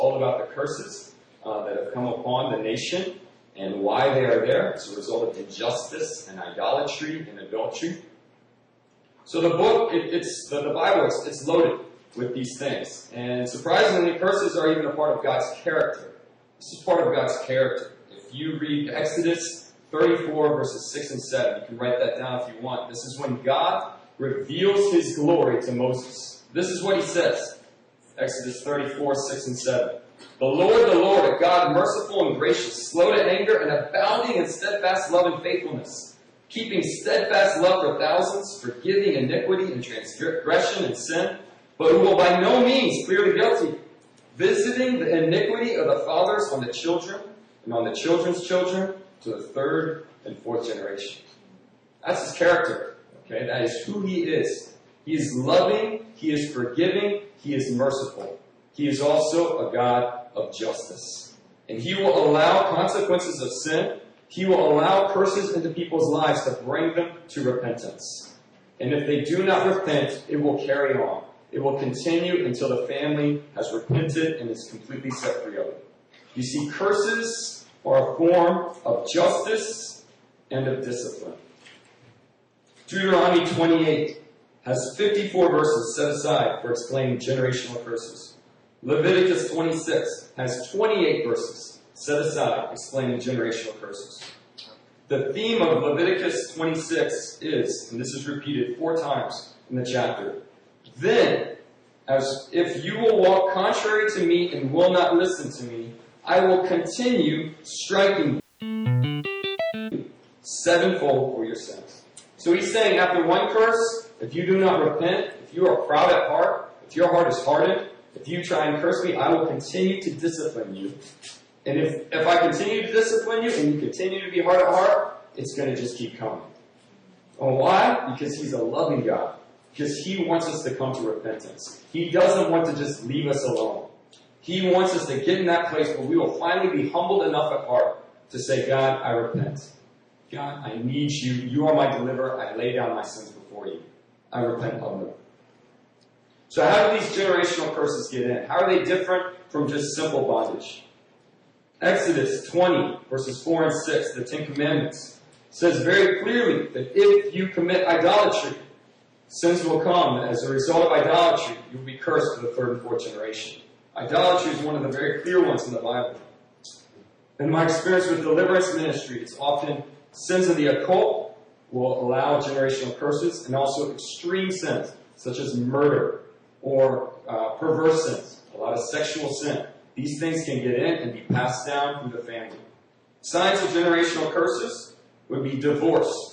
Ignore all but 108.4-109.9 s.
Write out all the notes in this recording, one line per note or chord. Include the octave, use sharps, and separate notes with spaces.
A3
B2
D3
G4
G4
E5
A3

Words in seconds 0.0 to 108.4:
all about the curses uh, that have come upon the nation and why they are there as a result of injustice and idolatry and adultery. So the book, it, it's the, the Bible, it's, it's loaded with these things. And surprisingly, curses are even a part of God's character. This is part of God's character. If you read Exodus 34 verses 6 and 7, you can write that down if you want. This is when God reveals His glory to Moses. This is what He says. Exodus 34, 6 and 7. The Lord, the Lord, a God merciful and gracious, slow to anger and abounding in steadfast love and faithfulness, keeping steadfast love for thousands, forgiving iniquity and transgression and sin, but who will by no means clear the guilty, visiting the iniquity of the fathers on the children and on the children's children to the third and fourth generation. That's his character. Okay, that is who he is. He is loving, he is forgiving, he is merciful. He is also a God of justice. And he will allow consequences of sin. He will allow curses into people's lives to bring them to repentance. And if they do not repent, it will carry on. It will continue until the family has repented and is completely set free of it. You see, curses are a form of justice and of discipline. Deuteronomy 28 has 54 verses set aside for explaining generational curses. Leviticus 26 has 28 verses set aside explaining generational curses. The theme of Leviticus 26 is, and this is repeated four times in the chapter, then, as if you will walk contrary to me and will not listen to me, I will continue striking